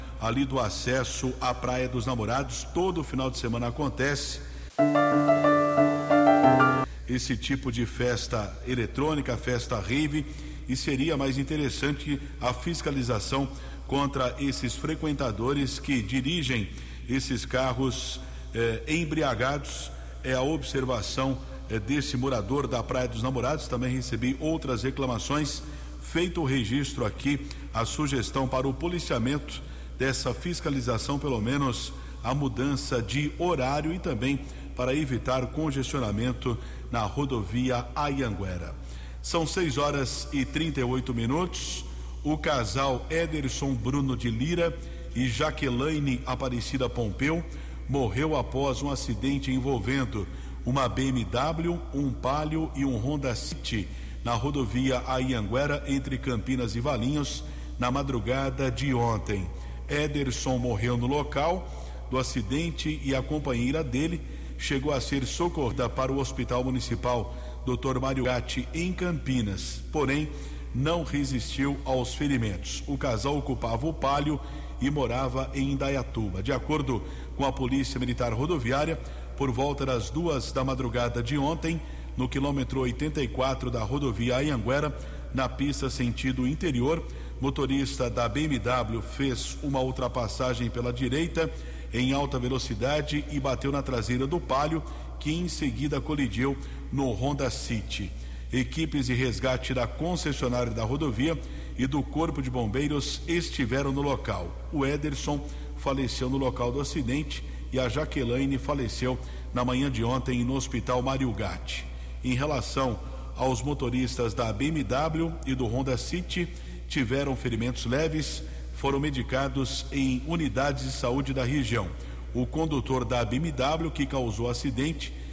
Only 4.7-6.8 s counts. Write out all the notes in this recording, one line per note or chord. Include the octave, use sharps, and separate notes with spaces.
D3 E5
D5 F5
D3
E5
D4 D5
D3 E5
D4 D5 F5
E5 G5
C3 E5 G5
D6 F6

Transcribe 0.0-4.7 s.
ali do acesso à Praia dos Namorados. Todo final de semana acontece